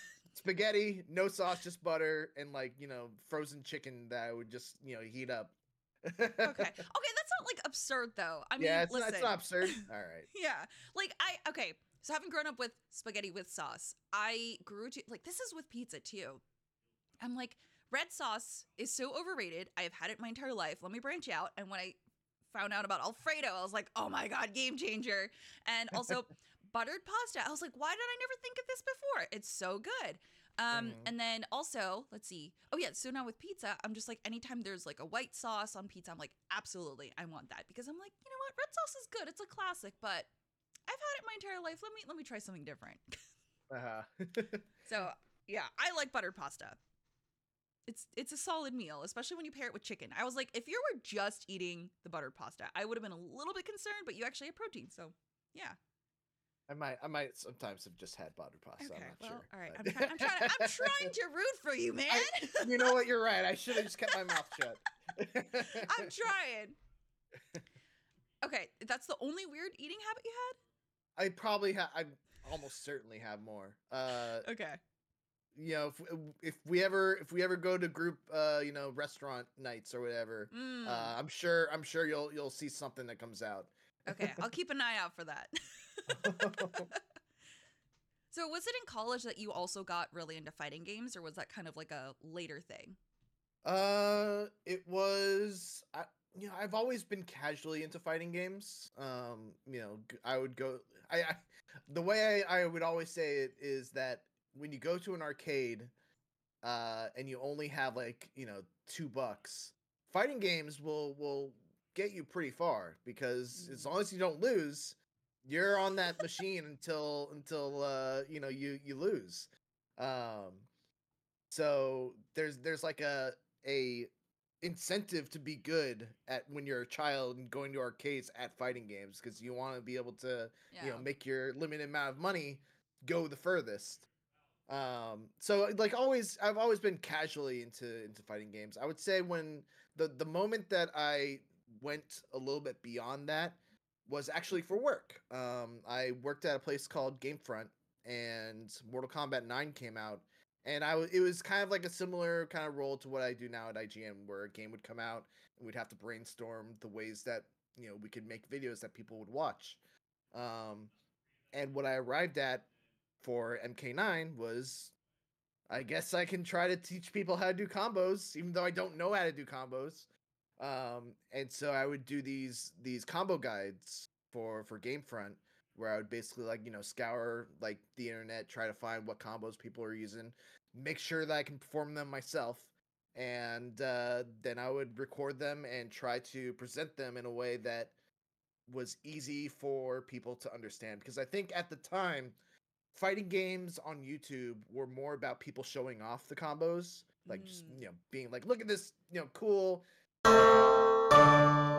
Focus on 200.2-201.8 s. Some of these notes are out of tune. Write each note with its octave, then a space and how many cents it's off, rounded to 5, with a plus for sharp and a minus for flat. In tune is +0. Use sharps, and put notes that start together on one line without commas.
A3 +35 C4 +0 D#5 +45
D3 +0 D5 +0 D6 -20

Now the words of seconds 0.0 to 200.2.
spaghetti, no sauce, just butter, and like you know frozen chicken that I would just you know heat up. Okay. Okay, that's not like absurd though. I mean, yeah, it's, listen. not, it's not absurd. All right. yeah. Like I okay, so having grown up with spaghetti with sauce, I grew to like this is with pizza too. I'm like red sauce is so overrated. I have had it my entire life. Let me branch out and when I found out about alfredo, I was like, "Oh my god, game changer." And also buttered pasta. I was like, "Why did I never think of this before? It's so good." Um, Mhm. and then also, let's see. Oh yeah, so now with pizza, I'm just like anytime there's like a white sauce on pizza, I'm like, absolutely, I want that because I'm like, you know what, red sauce is good. It's a classic, but I've had it my entire life. Let me let me try something different. Uh-huh. so yeah, I like buttered pasta. It's it's a solid meal, especially when you pair it with chicken. I was like, if you were just eating the buttered pasta, I would have been a little bit concerned, but you actually have protein, so yeah. I might, I might sometimes have just had buttered pasta. Okay, I'm not well, sure. all right. I'm, try- I'm trying. I'm trying to root for you, man. you know what? You're right. I should have just kept my mouth shut. I'm trying. Okay, that's the only weird eating habit you I probably have. I almost certainly have more. Uh. Okay. you know, if if we ever if we ever go to group, uh, you know, restaurant nights or whatever, Mm, uh, I'm sure I'm sure you'll you'll see something that comes out. okay, I'll keep an eye out for that. so, was it in college that you also got really into fighting games, or was that kind of like a later thing? Uh, it was. I, you know, I've always been casually into fighting games. Um, you know, I would go. I, I the way I, I would always say it is that when you go to an arcade, uh, and you only have like you know two bucks, fighting games will will get you pretty far because as long as you don't lose, you're on that machine until until uh you know you you lose. Um, so there's there's like a a incentive to be good at when you're a child and going to arcades at fighting games because you want to be able to Yeah. you know make your limited amount of money go the furthest. Um so like always i've always been casually into into fighting games. I would say when the the moment that i went a little bit beyond that was actually for work. Um i worked at a place called gamefront and mortal kombat 9 came out and I it was kind of like a similar kind of role to what I do now at IGN, where a game would come out and we'd have to brainstorm the ways that you know we could make videos that people would watch. Um, and what I arrived at for MK9 was, I guess I can try to teach people how to do combos, even though I don't know how to do combos. Um, and so I would do these these combo guides for for Gamefront, where I would basically like you know scour like the internet, try to find what combos people are using, make sure that I can perform them myself, and uh, then I would record them and try to present them in a way that was easy for people to understand. Because I think at the time, fighting games on YouTube were more about people showing off the combos, like just Mm. you know being like, look at this you know cool